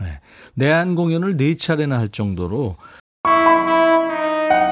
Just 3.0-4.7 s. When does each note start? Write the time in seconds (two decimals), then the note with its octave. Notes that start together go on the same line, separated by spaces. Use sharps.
3.25 E4 C#6
3.46 B5
3.66 E4
4.09 D#4
4.50 F#5